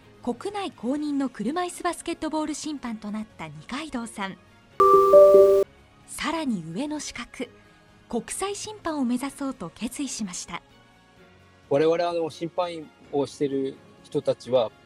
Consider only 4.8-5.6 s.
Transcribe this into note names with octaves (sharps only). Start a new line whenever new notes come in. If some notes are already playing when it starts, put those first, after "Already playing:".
Already playing: G4 B4 D6
G4
D5
G4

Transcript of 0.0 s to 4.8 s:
国内公認の車椅子バスケットボール審判となった二階堂さん。